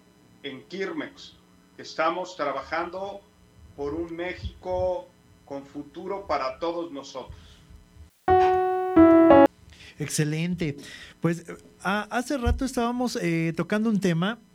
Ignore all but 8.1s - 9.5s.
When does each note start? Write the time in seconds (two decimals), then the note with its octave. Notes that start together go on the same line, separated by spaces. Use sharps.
8.28 F#4
8.96 E4
9.30 C#4